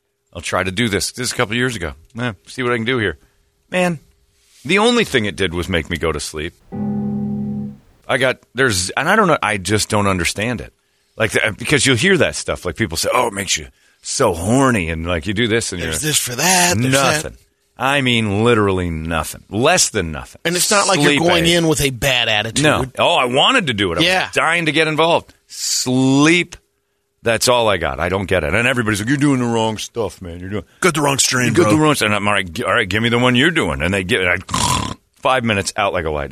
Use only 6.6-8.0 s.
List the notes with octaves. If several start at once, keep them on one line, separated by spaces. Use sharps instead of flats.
C#2 G2 G#3 B3 G4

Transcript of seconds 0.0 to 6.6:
I'll try to do this. This is a couple years ago. Eh, see what I can do here. Man, the only thing it did was make me go to sleep.